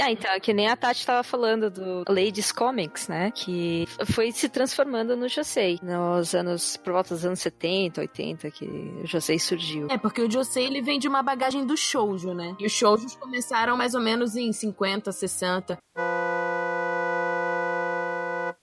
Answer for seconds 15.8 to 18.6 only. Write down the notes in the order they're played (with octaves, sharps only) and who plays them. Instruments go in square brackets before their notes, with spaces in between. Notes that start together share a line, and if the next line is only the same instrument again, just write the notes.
[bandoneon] F3 B4